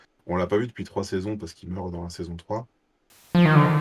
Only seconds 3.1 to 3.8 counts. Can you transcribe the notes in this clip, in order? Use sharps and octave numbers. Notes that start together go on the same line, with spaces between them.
F3
D#3
D3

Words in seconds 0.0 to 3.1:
on l'a pas vu depuis trois saisons parce qu'il meurt dans la saison 3.